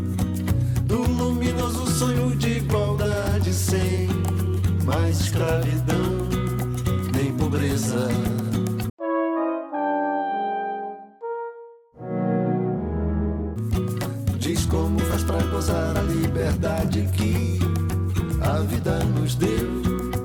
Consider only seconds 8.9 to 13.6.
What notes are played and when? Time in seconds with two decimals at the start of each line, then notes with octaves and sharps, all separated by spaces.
9.01 E4 C#5
9.35 C#4 C5 D#5
9.72 F#2 D4 G5
10.29 G#3
11.23 A#4
11.95 B2 D#3 F#3 A#3
12.75 D#2 E3 G#3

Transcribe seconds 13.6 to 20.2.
Diz como faz pra gozar a liberdade que a vida nos deu